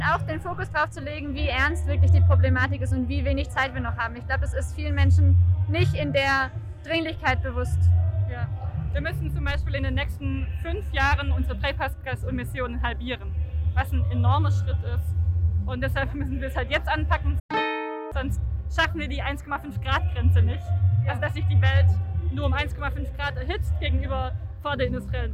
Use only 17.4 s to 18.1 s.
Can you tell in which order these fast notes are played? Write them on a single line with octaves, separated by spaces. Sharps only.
D#4 A4 D#5